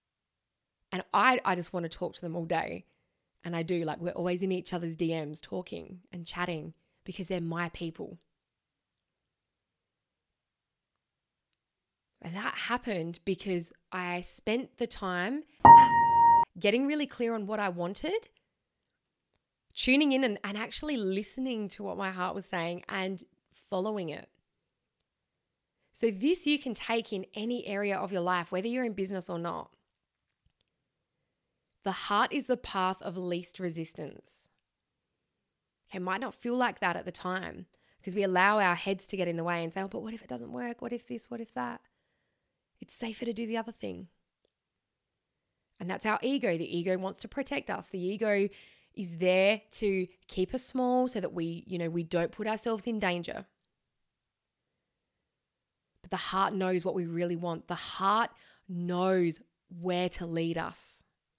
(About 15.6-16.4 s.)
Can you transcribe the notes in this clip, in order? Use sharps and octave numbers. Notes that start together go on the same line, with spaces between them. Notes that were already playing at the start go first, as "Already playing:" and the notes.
A#5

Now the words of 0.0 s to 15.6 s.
And I, I just want to talk to them all day. And I do, like, we're always in each other's DMs talking and chatting because they're my people. And that happened because I spent the time